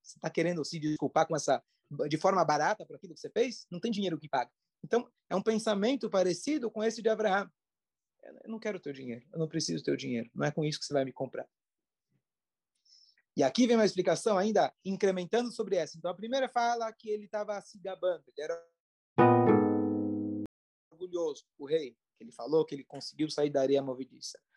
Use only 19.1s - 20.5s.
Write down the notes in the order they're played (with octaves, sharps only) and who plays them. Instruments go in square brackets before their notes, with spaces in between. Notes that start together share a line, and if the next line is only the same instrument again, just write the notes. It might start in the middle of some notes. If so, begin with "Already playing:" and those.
[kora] A#2 B3 C4 D#5
G#2 A4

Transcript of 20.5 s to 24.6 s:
orgulhoso, o rei, que ele falou que ele conseguiu sair da areia movediça.